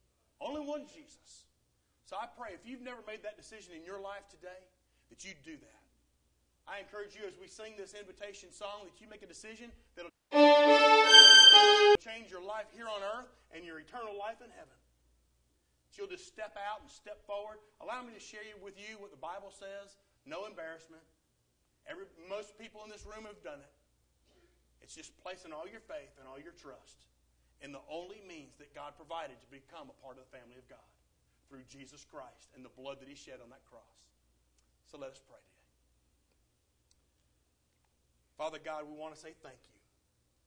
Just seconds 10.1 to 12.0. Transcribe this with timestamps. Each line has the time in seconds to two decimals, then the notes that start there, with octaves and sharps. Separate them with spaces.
10.34 D4
10.69 A4
11.08 G6
11.52 G#4